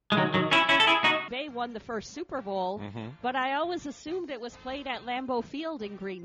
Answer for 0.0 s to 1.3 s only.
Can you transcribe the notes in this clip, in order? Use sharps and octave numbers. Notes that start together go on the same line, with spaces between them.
G#3
D#3 F#3
D#3 F#3
C#4 E4
C#4 E4
A4
E4 G#4
D#4 F#4